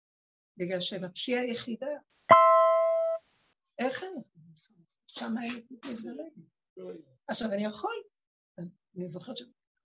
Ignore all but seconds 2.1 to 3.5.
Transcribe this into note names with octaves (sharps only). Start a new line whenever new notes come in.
E5 C6 E6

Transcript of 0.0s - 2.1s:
בגלל שנפשי היחידה,